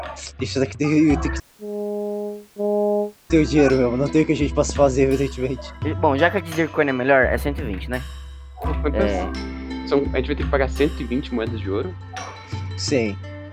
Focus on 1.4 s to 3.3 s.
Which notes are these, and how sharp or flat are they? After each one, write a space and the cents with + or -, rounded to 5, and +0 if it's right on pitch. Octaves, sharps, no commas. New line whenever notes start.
G#3 -5
G#3 -5